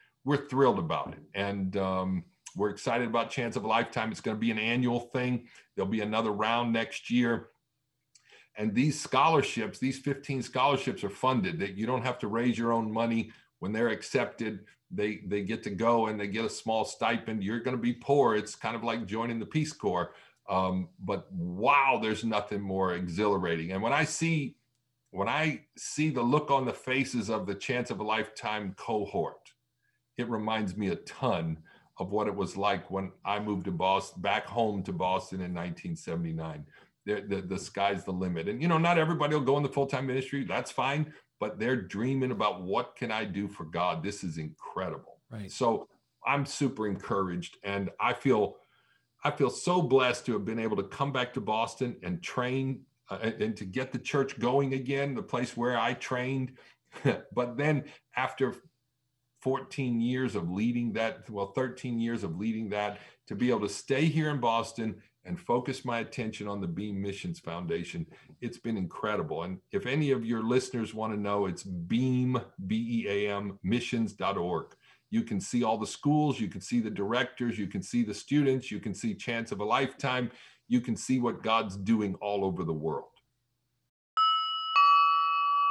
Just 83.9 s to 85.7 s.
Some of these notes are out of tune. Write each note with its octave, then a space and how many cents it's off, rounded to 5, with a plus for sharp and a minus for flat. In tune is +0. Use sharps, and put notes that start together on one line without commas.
E6 -20
D6 -45